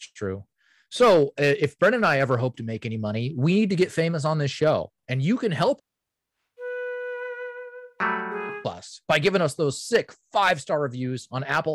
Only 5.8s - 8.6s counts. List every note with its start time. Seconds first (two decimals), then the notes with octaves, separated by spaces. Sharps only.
6.58 B4
8.00 F#3 G3 A3 B5
8.31 G#4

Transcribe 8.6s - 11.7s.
us by giving us those sick five star reviews on Apple